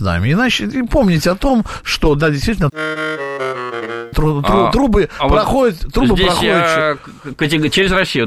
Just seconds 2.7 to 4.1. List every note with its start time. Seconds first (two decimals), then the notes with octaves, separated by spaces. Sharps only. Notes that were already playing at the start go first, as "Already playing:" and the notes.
2.75 D#3
2.96 D#3
3.17 C#3
3.39 C3
3.55 B2
3.71 A#2
3.81 A2
3.87 A#2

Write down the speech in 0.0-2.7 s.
нами. Иначе и помните о том, что, да, действительно,